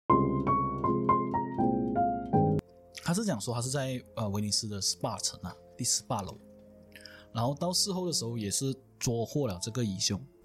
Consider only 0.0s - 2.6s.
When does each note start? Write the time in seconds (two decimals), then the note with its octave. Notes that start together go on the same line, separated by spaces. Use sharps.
0.10 C#2 C3 G3 C6
0.47 C#6
0.84 C3 F3 G#3 C6
1.09 C6
1.34 A#5
1.58 C2 A#2 G#3 C4 G5
1.96 F5
2.33 G2 D#3 G#3 C4 G5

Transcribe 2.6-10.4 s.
他是讲说他是在呃威尼斯的十八层啊，第十八楼，然后到事后的时候也是捉获了这个疑凶，